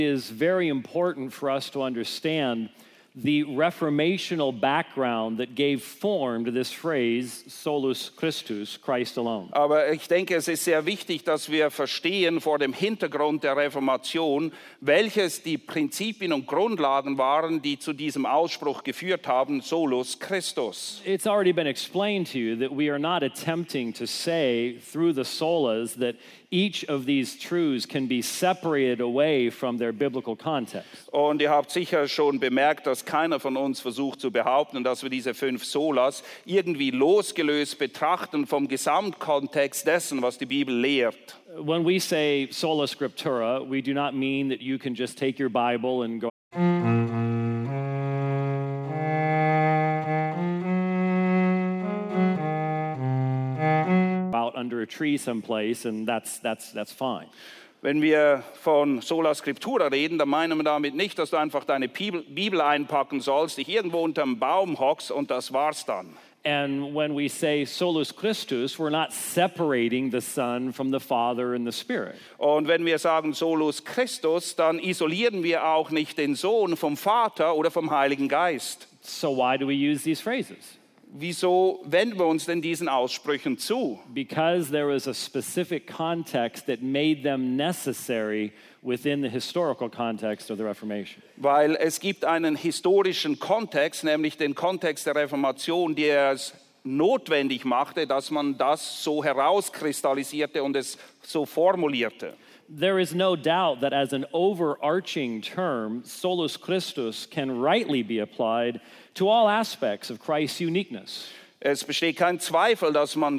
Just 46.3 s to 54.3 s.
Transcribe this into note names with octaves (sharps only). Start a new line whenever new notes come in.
F3
A#2
A#2
C#3
D#3
D#3
F3
F#3
G#3
F#3
D#3
C3
D#3
F#3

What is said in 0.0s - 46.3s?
is very important for us to understand the reformational background that gave form to this phrase, solus Christus, Christ alone. Aber ich denke, es ist sehr wichtig, dass wir verstehen vor dem Hintergrund der Reformation, welches die Prinzipien und Grundlagen waren, die zu diesem Ausspruch geführt haben, solus Christus. It's already been explained to you that we are not attempting to say through the solas that each of these truths can be separated away from their biblical context. Und ihr habt sicher schon bemerkt, dass keiner von uns versucht zu behaupten, dass wir diese fünf Solas irgendwie losgelöst betrachten vom Gesamtkontext dessen, was die Bibel lehrt. When we say sola scriptura, we do not mean that you can just take your Bible and go